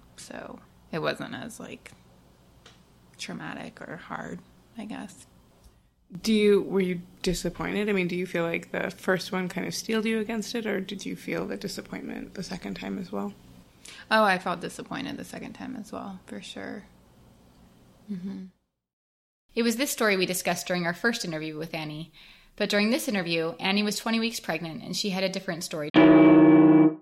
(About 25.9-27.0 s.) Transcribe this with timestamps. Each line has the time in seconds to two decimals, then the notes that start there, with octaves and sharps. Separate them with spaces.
25.96 D#3 F#3 E4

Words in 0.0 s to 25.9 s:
So it wasn't as like traumatic or hard, I guess. Do you were you disappointed? I mean, do you feel like the first one kind of steeled you against it, or did you feel the disappointment the second time as well? Oh, I felt disappointed the second time as well, for sure. Mm-hmm. It was this story we discussed during our first interview with Annie. But during this interview, Annie was 20 weeks pregnant and she had a different story